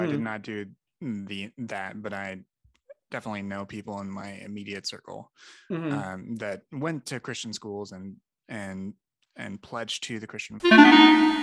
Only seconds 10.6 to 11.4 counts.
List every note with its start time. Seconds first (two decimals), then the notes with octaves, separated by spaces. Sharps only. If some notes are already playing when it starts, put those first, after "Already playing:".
10.64 F4
10.71 A3
10.78 D4
10.85 B3
10.91 D#4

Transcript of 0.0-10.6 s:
I did hmm. not do the that, but I definitely know people in my immediate circle mm-hmm. um, that went to Christian schools and and and pledged to the Christian